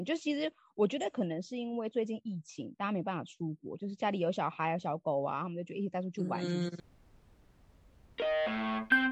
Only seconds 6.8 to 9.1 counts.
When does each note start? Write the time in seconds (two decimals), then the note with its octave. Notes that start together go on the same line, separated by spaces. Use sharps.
8.20 A#4 D#5
8.46 A2
8.92 C4 G6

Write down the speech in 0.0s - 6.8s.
嗯、就其实我觉得可能是因为最近疫情，大家没办法出国，就是家里有小孩、有小狗啊，他们就觉得一起带出去玩，